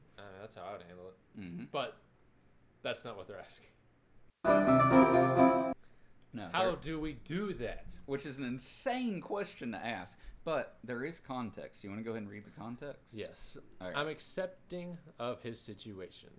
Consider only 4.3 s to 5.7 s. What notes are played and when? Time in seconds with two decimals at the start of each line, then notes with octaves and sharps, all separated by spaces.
4.45 E3 G3 D4
4.67 C3 E5
4.80 D5
4.91 F3 C4 E4 A#4
5.02 G4
5.13 C3 F4
5.36 F3 C4 E4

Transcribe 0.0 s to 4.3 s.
uh, that's how I would handle it. Mm-hmm. But that's not what they're asking.